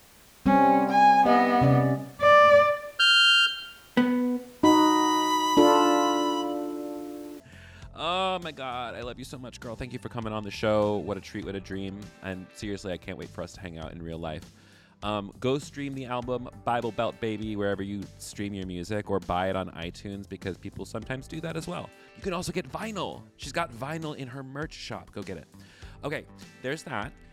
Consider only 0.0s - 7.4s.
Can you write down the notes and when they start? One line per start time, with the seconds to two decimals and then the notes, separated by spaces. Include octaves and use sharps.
0.46 G3 C4 C#4
0.89 G#5
1.26 B3 G4 D#5 E5
1.61 C3 C#4 D5
2.21 D5
2.99 F6 G6
3.97 B3
4.63 D#4 F#4 B5
5.57 D4 F4 A4